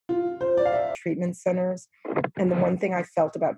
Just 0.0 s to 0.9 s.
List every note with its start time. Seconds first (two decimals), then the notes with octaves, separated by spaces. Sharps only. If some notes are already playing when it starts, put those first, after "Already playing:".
0.09 F4
0.41 C5
0.57 D5
0.65 F5
0.72 E5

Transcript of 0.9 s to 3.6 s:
treatment centers. And the one thing I felt about